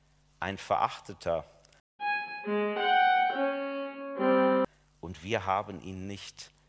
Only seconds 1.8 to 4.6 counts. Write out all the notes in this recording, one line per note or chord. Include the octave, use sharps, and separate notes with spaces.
G#5
G#3
F#5 G5
C#4
G3 C4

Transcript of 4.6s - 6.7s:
und wir haben ihn nicht